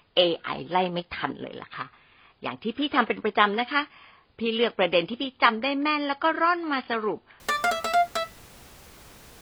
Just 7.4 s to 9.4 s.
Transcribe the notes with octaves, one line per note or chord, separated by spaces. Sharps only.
D5
F5
E5
E5
F5
E5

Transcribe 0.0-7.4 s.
AI ไล่ไม่ทันเลยล่ะค่ะ อย่างที่พี่ทำเป็นประจำนะคะพี่เลือกประเด็นที่พี่จำได้แม่น แล้วก็ร่อนมาสรุป